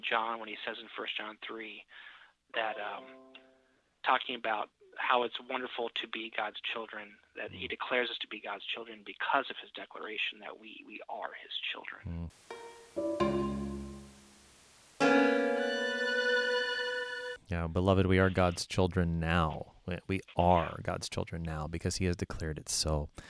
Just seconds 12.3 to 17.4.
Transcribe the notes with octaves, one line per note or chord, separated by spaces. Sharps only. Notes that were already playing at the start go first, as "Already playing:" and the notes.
A#4
E4 D5
C#2 F4 C#5 D5
A#3 B3 C#4
B4 F#6 A6